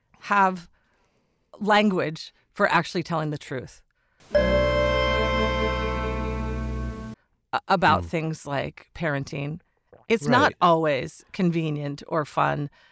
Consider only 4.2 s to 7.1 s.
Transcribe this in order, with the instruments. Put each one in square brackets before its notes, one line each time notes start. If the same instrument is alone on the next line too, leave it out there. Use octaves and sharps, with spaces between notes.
[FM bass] B1 [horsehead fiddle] A3 [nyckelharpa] C5 [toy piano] D5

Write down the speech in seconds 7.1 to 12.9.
a- about mm. things like parenting. It's not always convenient or fun